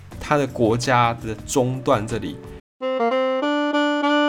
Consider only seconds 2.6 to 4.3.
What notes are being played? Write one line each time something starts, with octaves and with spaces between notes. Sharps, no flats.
C4
A#3
C4
D4
D4
D4